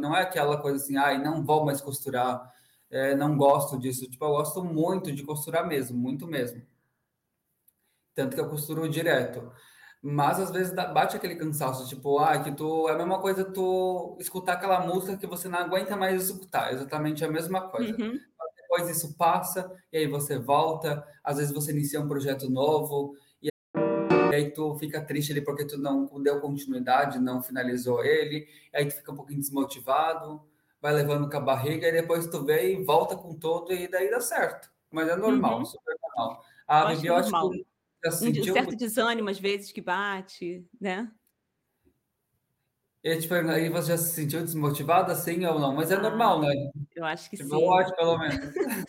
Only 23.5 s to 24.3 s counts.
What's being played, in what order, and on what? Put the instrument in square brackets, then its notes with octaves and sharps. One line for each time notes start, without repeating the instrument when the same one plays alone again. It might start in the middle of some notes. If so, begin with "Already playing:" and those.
[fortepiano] E3 G3 A#3
[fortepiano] F3 D4 A#4 [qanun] F#4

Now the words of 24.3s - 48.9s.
aí tu fica triste ali porque tu não deu continuidade, não finalizou ele, e aí tu fica um pouquinho desmotivado, vai levando com a barriga, e depois tu vê e volta com todo, e daí dá certo. Mas é normal, uhum. super normal. A Bibi, eu acho que. Um certo desânimo, às vezes, que bate, né? Eu te pergunto, aí você já se sentiu desmotivada, sim ou não? Mas é ah, normal, né? Eu acho que tipo, sim. Ótimo, pelo menos.